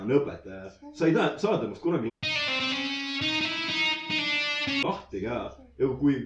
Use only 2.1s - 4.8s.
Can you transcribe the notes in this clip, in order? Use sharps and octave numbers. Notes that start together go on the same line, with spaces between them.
D#4
D4
C4
C4
C#4
D#4
D#4
E4
D#4
D#4
D4
C#4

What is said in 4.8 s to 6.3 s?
lahti ka. Ja kui